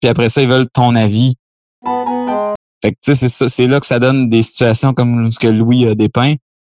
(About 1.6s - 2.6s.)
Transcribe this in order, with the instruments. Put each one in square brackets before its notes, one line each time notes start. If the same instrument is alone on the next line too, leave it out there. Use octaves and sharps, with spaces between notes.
[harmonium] B3 [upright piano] A5 B5
[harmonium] B3 [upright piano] G#5 A#5
[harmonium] G#3 [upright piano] G5 A5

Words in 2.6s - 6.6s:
Fait que, tu sais, c'est c'est là que ça donne des situations comme ce que Louis a dépeint.